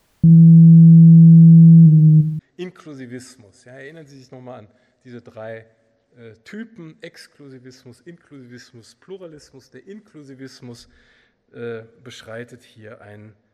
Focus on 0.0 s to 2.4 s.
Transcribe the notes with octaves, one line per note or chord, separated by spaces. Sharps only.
E3
D#3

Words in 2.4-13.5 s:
Inklusivismus. Ja, erinnern Sie sich nochmal an diese drei äh, Typen, Exklusivismus, Inklusivismus, Pluralismus. Der Inklusivismus äh, beschreitet hier einen